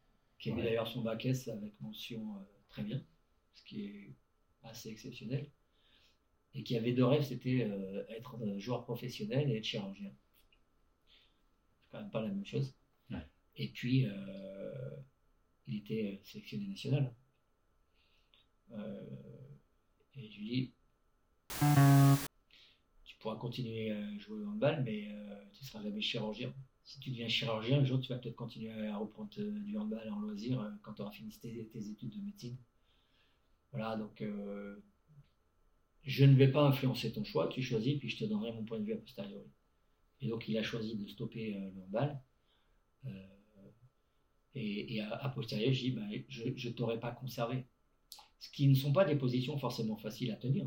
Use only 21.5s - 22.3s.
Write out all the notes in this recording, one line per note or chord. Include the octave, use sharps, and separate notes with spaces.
D3
C#3